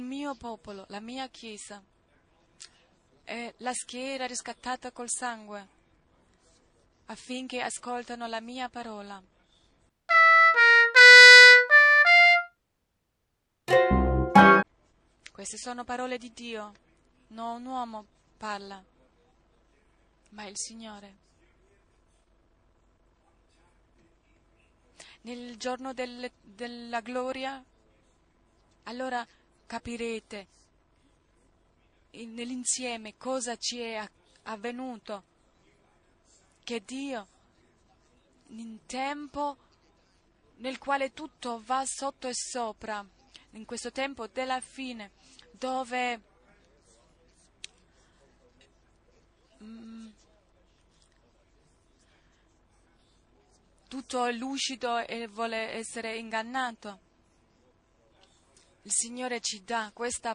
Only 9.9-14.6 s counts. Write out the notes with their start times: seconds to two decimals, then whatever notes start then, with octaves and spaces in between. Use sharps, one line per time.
10.10 E5
10.56 A#4
10.96 B4
11.70 D5
12.05 F5
13.68 F4 F#4 C5
13.91 C2
14.35 E3 G3 C#4 D#4 E4 G#5 C#6 G6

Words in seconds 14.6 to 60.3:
Queste sono parole di Dio, non un uomo parla, ma il Signore. Nel giorno del, della gloria, allora capirete nell'insieme cosa ci è avvenuto, che Dio in tempo nel quale tutto va sotto e sopra, in questo tempo della fine, dove mm, tutto è lucido e vuole essere ingannato. Il Signore ci dà questa